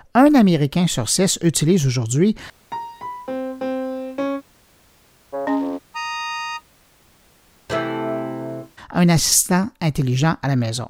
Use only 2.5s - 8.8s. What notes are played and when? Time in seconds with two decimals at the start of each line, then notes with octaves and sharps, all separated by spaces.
2.72 A#5
3.01 B5
3.28 C4
3.61 C4
4.18 C#4
5.33 C#3
5.47 G#3 C#4
5.61 F2
5.95 A#5 D#6
7.70 C3 E3 A3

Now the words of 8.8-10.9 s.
un assistant intelligent à la maison.